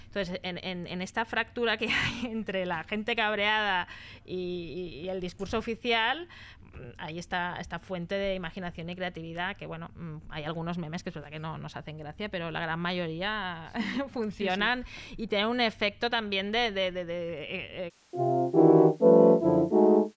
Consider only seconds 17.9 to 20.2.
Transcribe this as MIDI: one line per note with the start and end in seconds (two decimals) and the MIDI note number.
18.14 18.44 48
18.14 18.44 65
18.52 18.87 51
18.52 18.87 52
18.52 18.87 62
18.52 18.87 64
18.52 18.87 66
18.52 18.87 67
19.01 19.32 53
19.01 19.32 55
19.01 19.32 57
19.01 19.32 61
19.01 19.32 71
19.41 19.61 42
19.41 19.61 50
19.41 19.61 53
19.41 19.61 64
19.71 19.99 56
19.71 19.99 57
19.71 19.99 63
19.71 19.99 66
19.71 19.99 68